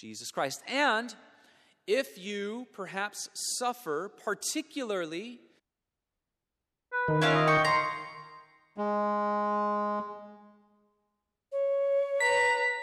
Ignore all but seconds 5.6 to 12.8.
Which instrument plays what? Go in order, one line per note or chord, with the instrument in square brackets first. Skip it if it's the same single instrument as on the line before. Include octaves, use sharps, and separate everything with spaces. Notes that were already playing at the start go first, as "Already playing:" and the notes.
[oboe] B4
[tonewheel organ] D#3
[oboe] C#4 [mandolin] E4 F4 F5
[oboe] D#5
[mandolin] G5 C#6
[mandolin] A#5 [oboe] C6
[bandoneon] G#3
[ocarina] C#5
[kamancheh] B4 A#5 [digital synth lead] B6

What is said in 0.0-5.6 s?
Jesus Christ. And if you perhaps suffer, particularly